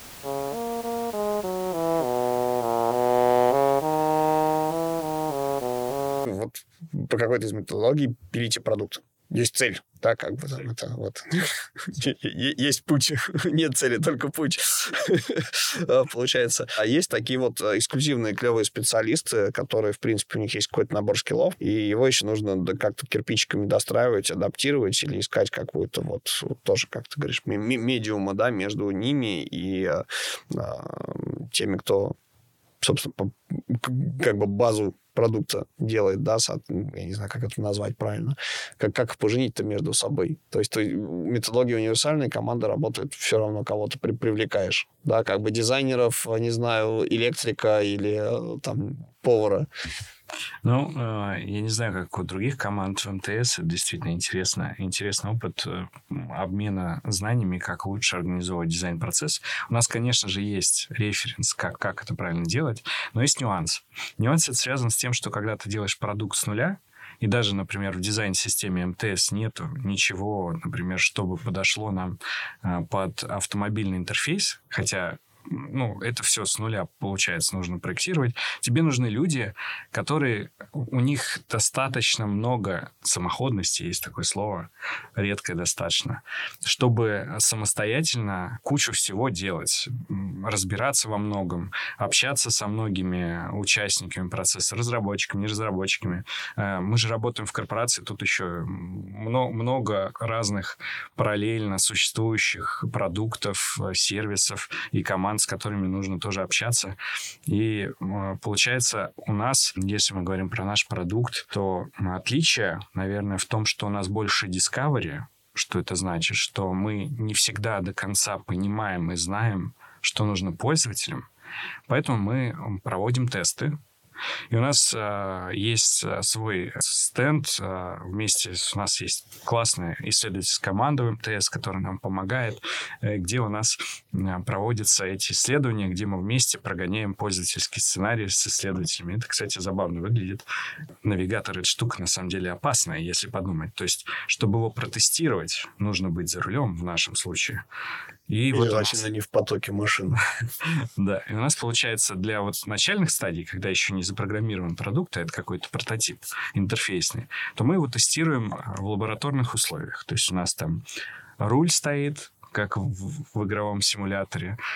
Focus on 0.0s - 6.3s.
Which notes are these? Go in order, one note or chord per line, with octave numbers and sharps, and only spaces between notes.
C#3
A#3
A#3
G#3
F#3
E3
B2
A#2
B2
C#3
D#3
E3
D#3
C#3
B2
C#3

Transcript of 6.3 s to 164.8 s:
вот по какой-то из методологий пилите продукт. Есть цель, да, как бы там это вот. есть путь, нет цели, только путь, а, получается. А есть такие вот э, эксклюзивные клевые специалисты, которые, в принципе, у них есть какой-то набор скиллов, и его еще нужно как-то кирпичиками достраивать, адаптировать или искать какую-то вот, тоже, как ты говоришь, медиума, да, между ними и а, теми, кто собственно, как бы базу продукта делает, да, я не знаю, как это назвать правильно, как, как поженить-то между собой. То есть ты, методология универсальная, команда работает, все равно кого-то при, привлекаешь, да, как бы дизайнеров, не знаю, электрика или там повара. Ну, э, я не знаю, как у других команд в МТС. Действительно интересно. Интересный опыт э, обмена знаниями, как лучше организовывать дизайн-процесс. У нас, конечно же, есть референс, как, как это правильно делать, но есть нюанс. Нюанс это связан с тем, что когда ты делаешь продукт с нуля, и даже, например, в дизайн-системе МТС нету ничего, например, чтобы подошло нам э, под автомобильный интерфейс, хотя ну, это все с нуля, получается, нужно проектировать. Тебе нужны люди, которые... У них достаточно много самоходности, есть такое слово, редкое достаточно, чтобы самостоятельно кучу всего делать, разбираться во многом, общаться со многими участниками процесса, разработчиками, не разработчиками. Э, мы же работаем в корпорации, тут еще много разных параллельно существующих продуктов, сервисов и команд, с которыми нужно тоже общаться. И получается, у нас, если мы говорим про наш продукт, то отличие, наверное, в том, что у нас больше discovery, что это значит, что мы не всегда до конца понимаем и знаем, что нужно пользователям. Поэтому мы проводим тесты, и у нас э, есть а, свой стенд. Э, вместе с, у нас есть классная исследовательская команда в МТС, которая нам помогает, э, где у нас э, проводятся эти исследования, где мы вместе прогоняем пользовательский сценарий с исследователями. Это, кстати, забавно выглядит. Навигатор— это штука, на самом деле, опасная, если подумать. То есть, чтобы его протестировать, нужно быть за рулем в нашем случае. И, и вот желательно не в потоке машин. да, и у нас получается для вот начальных стадий, когда еще не запрограммирован продукт, а это какой-то прототип интерфейсный, то мы его тестируем в лабораторных условиях. То есть у нас там руль стоит, как в, в игровом симуляторе.